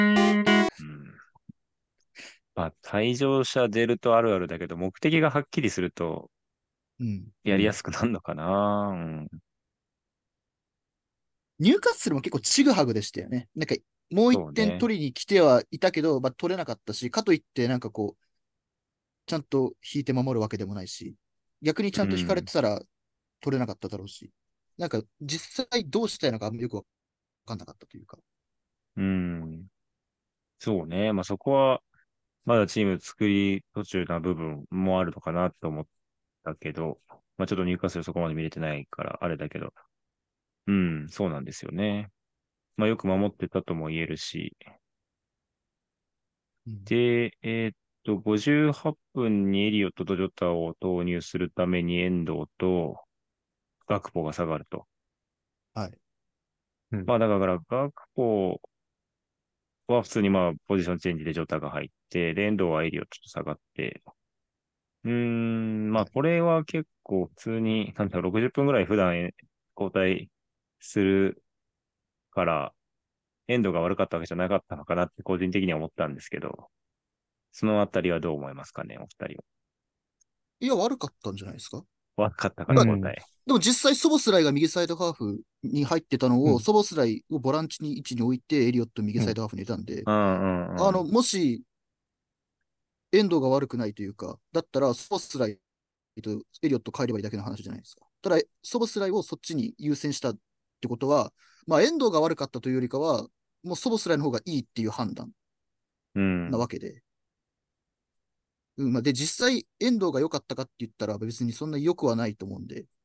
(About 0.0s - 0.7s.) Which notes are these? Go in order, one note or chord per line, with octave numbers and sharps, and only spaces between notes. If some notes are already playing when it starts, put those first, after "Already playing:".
Already playing: G#3
F4 G4
G#3 E4 F#4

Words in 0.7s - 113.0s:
うんまあ、退場者出るとあるあるだけど、目的がはっきりすると、うん。やりやすくなるのかな、うん。ニューカッスルも結構ちぐはぐでしたよね。なんか、もう一点取りに来てはいたけど、まあ取れなかったし、かといってなんかこう、ちゃんと引いて守るわけでもないし、逆にちゃんと引かれてたら取れなかっただろうし、なんか実際どうしたいのかあんまよくわかんなかったというか。うん。そうね。まあそこは、まだチーム作り途中な部分もあるのかなと思ったけど、まあちょっと入荷するそこまで見れてないからあれだけど、うん、そうなんですよね。まあよく守ってたとも言えるし、うんで、えーっと、58分にエリオットとジョタを投入するために遠藤と ガクポが下がると。はい。うんまあだから、ガクポは普通にまあポジションチェンジでジョタが入って、で、遠藤はエリオットと下がって、うーん、まあこれは結構普通に、なんだろう、60分ぐらい普段 交代するから、エンドが悪かったわけじゃなかったのかなって個人的には思ったんですけど、そのあたりはどう思いますかね、お二人いや、悪かったんじゃないですか？は。悪かったからうん交代。でも実際、ソボスライが右サイドハーフに入ってたのを、うんソボスライをボランチに位置に置いて、エリオット右サイドハーフにいたんで、うんうんうん。あの、もし、エンドが悪くないというか、だったら、ソボスライとエリオット帰ればいいだけの話じゃないですか。ただ、ソボスライをそっちに優先したってことは、まあ、エンドが悪かったというよりかは、もうソボスライの方がいいっていう判断うんなわけで。うん、まあ、で、実際、遠藤が良かったかって言ったら、別にそんな良くはないと思うんで、